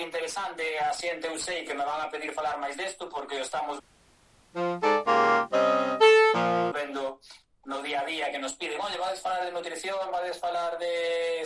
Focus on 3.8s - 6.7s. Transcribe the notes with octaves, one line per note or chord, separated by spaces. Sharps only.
F3
G#2 A4 D5
G#2 C#3 A#3 F4 G4 F5
C3 G3 C4 C#4 D#5
A4
A#2 F3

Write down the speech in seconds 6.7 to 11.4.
vendo no día a día que nos piden, oye, vades falar de nutrición, vades falar de